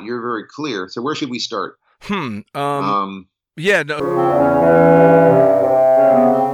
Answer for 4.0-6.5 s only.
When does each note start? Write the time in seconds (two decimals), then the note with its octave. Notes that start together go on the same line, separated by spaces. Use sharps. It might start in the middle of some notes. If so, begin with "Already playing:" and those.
Already playing: C#3 F3
4.15 C4
4.27 E2
4.38 C#4
4.60 E3 C#4
4.94 G2
5.28 C3
5.63 C3
5.96 C#3 C#4
6.07 C4
6.14 B3
6.31 C4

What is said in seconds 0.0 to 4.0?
You're very clear. So where should we start? Hmm. Um. Um, yeah. No.